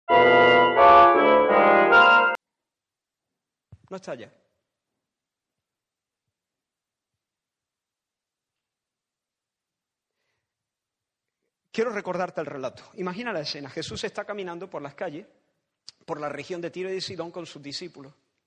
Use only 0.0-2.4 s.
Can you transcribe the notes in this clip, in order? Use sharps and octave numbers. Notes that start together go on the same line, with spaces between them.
C2 F2 B2 F5 B5
F4 G#4 A4 B4 C#5 D6
D2 E4
D#3 F3 G3 G#3
A#3 C5 B5 F6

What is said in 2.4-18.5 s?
No está allá. Quiero recordarte el relato. Imagina la escena. Jesús está caminando por las calles, por la región de Tiro y de Sidón con sus discípulos.